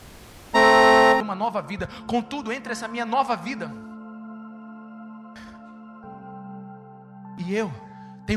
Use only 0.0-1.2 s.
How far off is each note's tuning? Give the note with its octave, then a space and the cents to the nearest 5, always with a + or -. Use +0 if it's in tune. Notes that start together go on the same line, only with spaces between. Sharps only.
A3 +0 C4 +0 A#5 +0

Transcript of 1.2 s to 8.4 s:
uma nova vida. Contudo, entre essa minha nova vida e eu, tem